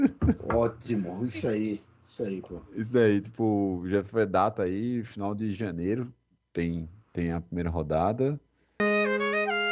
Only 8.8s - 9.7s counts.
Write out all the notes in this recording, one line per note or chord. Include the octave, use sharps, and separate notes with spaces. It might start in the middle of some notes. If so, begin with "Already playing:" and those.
Already playing: G#3 D#5
C5
C#5
D#5
G5
F5